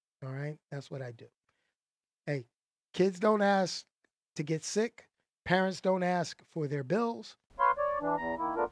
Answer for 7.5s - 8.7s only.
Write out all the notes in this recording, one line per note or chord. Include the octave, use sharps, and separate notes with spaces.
B4 C#5 F5 C6
C#5 D5
E3 D4
E2 A#5
D#3 A#3 E4
A3 B3 D4 F4 A#4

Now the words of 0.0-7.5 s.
All right. That's what I do. Hey, kids don't ask to get sick, parents don't ask for their bills.